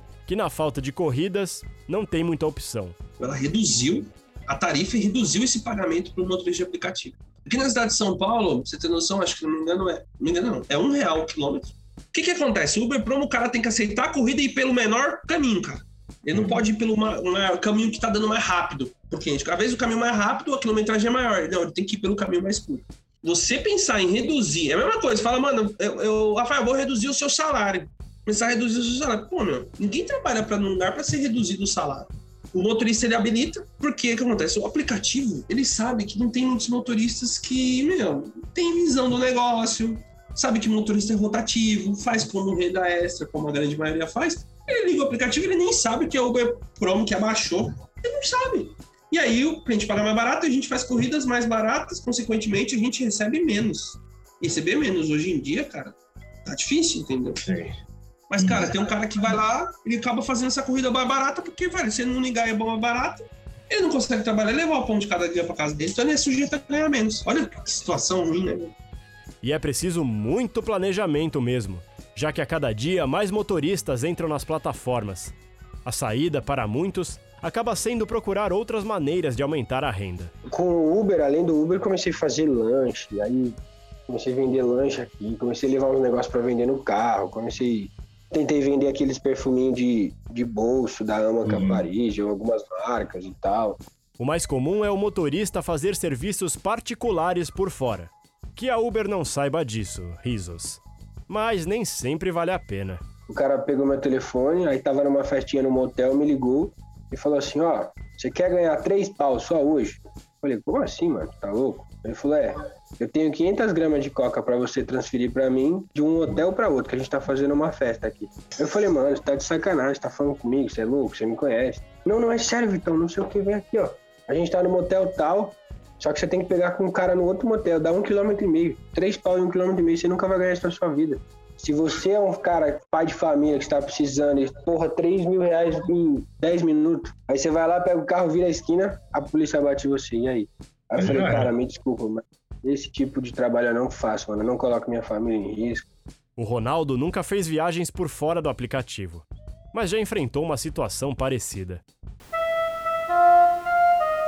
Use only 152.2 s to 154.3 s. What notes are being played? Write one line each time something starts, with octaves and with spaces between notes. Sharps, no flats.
E5
E5
F4
F5
D#5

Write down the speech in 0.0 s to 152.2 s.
que na falta de corridas não tem muita opção. Ela reduziu a tarifa e reduziu esse pagamento para o motorista de aplicativo. Aqui na cidade de São Paulo, você tem noção, acho que não me engano, é, não me engano não, é um real o quilômetro. O que, que acontece? O Uber Promo, o cara tem que aceitar a corrida e ir pelo menor caminho, cara. Ele não pode ir pelo uma, uma, caminho que está dando mais rápido pro cliente. Cada vez o caminho mais rápido, a quilometragem é maior. Não, ele tem que ir pelo caminho mais curto. Você pensar em reduzir, é a mesma coisa. Fala, mano, eu, eu Rafael, eu vou reduzir o seu salário. Começar a reduzir o seu salário. Pô, meu, ninguém trabalha para num lugar para ser reduzido o salário. O motorista ele habilita, porque o que acontece? O aplicativo, ele sabe que não tem muitos motoristas que, meu, tem visão do negócio, sabe que o motorista é rotativo, faz como renda extra, como a grande maioria faz. Ele liga o aplicativo, ele nem sabe que é o Uber Promo que abaixou. Ele não sabe. E aí o cliente paga mais barato, a gente faz corridas mais baratas, consequentemente a gente recebe menos. E receber menos hoje em dia, cara, tá difícil, entendeu? Sim. Mas, cara, tem um cara que vai lá, ele acaba fazendo essa corrida mais barata, porque, velho, se ele não ligar é bom barato, ele não consegue trabalhar e levar o pão de cada dia para casa dele, então ele é sujeito a ganhar menos. Olha que situação ruim, né? E é preciso muito planejamento mesmo, já que a cada dia mais motoristas entram nas plataformas. A saída, para muitos, acaba sendo procurar outras maneiras de aumentar a renda. Com o Uber, além do Uber, comecei a fazer lanche, aí comecei a vender lanche aqui, comecei a levar uns negócios para vender no carro, comecei tentei vender aqueles perfuminhos de, de bolso da Ama uhum. algumas marcas e tal. O mais comum é o motorista fazer serviços particulares por fora. Que a Uber não saiba disso, risos. Mas nem sempre vale a pena. O cara pegou meu telefone, aí tava numa festinha no motel, me ligou e falou assim: Ó, você quer ganhar três pau só hoje? Falei, como assim, mano? Tá louco? Ele falou, é, eu tenho 500 gramas de coca para você transferir para mim de um hotel para outro, que a gente tá fazendo uma festa aqui. Eu falei, mano, você tá de sacanagem, tá falando comigo, você é louco, você me conhece. Não, não é sério, Vitão, não sei o que, vem aqui, ó. A gente tá no motel tal, só que você tem que pegar com um cara no outro motel, dá um quilômetro e meio. Três pau em um quilômetro e meio, você nunca vai ganhar isso na sua vida. Se você é um cara, pai de família, que está precisando, e, porra, 3 mil reais em 10 minutos, aí você vai lá, pega o carro, vira a esquina, a polícia bate você, e aí? Aí eu falei, cara, me desculpa, mas esse tipo de trabalho eu não faço, mano, eu não coloco minha família em risco. O Ronaldo nunca fez viagens por fora do aplicativo, mas já enfrentou uma situação parecida.